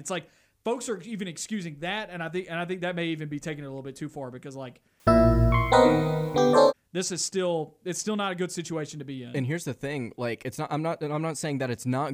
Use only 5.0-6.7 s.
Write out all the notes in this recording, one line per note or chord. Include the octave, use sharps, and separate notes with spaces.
A1 A#2 E4 E5
C6 C#6
B3 C4 A#4 B4 D#5
D#3
D3 B3 G4
C#4 D#4 A4 C5 D5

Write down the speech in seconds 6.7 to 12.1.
this is still it's still not a good situation to be in. And here's the thing, like it's not I'm not I'm not saying that it's not